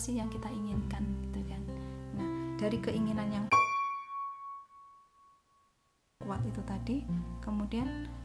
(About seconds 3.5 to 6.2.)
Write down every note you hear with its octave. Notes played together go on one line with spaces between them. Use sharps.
C#6 D7